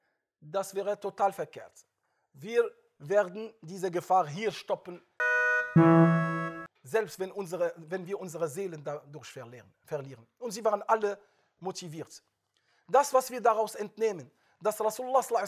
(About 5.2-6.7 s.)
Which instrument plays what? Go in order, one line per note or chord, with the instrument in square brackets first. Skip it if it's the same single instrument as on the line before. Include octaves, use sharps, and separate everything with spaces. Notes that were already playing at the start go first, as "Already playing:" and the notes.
Already playing: [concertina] B4 D#5
[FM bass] E3 [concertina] C#5 E5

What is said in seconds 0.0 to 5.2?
das wäre total verkehrt. Wir werden diese Gefahr hier stoppen,